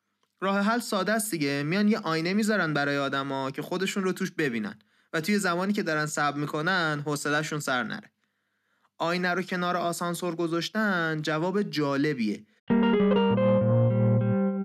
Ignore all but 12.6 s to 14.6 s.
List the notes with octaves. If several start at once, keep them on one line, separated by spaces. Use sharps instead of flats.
G3 A#3
A#4
G#4
G3
C5
A#4
A#2
C5
A#2
G3
G3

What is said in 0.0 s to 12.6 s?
راه حل ساده است دیگه. میان یه آینه می‌ذارن برای آدما که خودشون رو توش ببینن و توی زمانی که دارن صبر می‌کنن حوصلهشون سر نره. آینه رو کنار آسانسور گذاشتن جواب جالبیه.